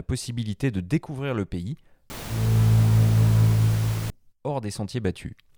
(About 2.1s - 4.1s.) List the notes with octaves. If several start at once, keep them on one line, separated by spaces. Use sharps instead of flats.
A1 A2